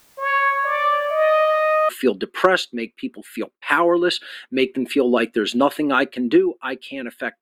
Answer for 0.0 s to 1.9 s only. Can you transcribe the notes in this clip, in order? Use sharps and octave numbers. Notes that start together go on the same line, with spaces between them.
C#5
D5
D#5